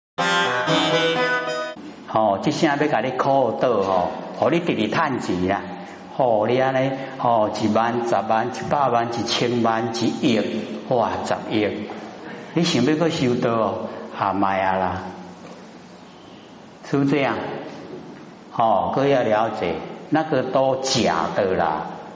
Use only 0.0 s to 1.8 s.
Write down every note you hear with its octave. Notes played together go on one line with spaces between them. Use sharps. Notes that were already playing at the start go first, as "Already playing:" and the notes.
F3 G3 C4
B2
F#2 E3 D#4
E3 B4
B3
D#5